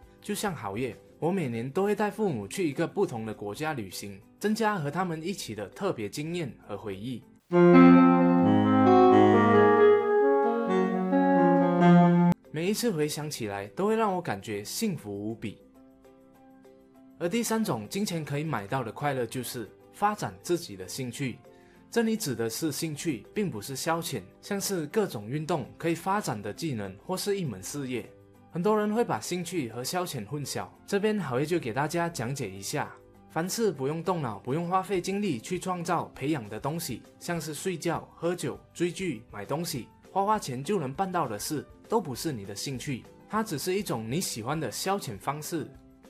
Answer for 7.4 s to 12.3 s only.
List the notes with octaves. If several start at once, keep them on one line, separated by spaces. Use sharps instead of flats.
F3
C4
F3
C4
G#2
C4
F#4
G#2
A#3
G#4
G#4
G#4
C#4
A#3
F#3
F#3
C#4
F3
F3
F3
F3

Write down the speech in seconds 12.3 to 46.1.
每一次回想起来，都会让我感觉幸福无比。而第三种金钱可以买到的快乐，就是发展自己的兴趣。这里指的是兴趣，并不是消遣，像是各种运动可以发展的技能或是一门事业。很多人会把兴趣和消遣混淆，这边好爷就给大家讲解一下：凡是不用动脑、不用花费精力去创造、培养的东西，像是睡觉、喝酒、追剧、买东西、花花钱就能办到的事，都不是你的兴趣，它只是一种你喜欢的消遣方式。